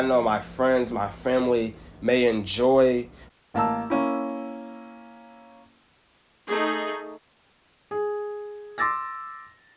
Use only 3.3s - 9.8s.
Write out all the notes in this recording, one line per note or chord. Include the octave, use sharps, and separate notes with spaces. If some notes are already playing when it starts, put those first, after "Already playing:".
A1 A#3 A5 E6
A#3 C#4 E4
A3 D#4 G#4
G#4
C6 D6 E6 A6 A#6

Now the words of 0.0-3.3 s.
I know my friends, my family may enjoy.